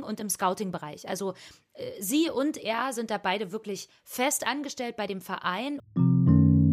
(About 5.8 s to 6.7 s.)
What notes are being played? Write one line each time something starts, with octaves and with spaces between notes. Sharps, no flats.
C3 F3 C4
F#2 D#3 A3 C#4